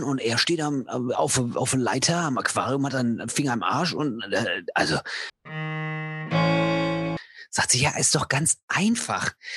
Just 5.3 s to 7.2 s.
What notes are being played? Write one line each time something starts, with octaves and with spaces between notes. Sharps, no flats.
D#3
A1 A3 C#4 C5